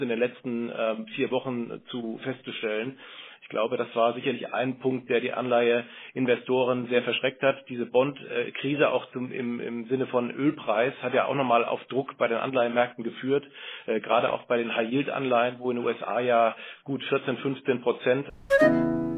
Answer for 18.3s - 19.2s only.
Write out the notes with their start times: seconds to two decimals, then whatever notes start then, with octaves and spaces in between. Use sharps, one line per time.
18.50 C#5
18.59 C#3 E3 B3 E4 D#5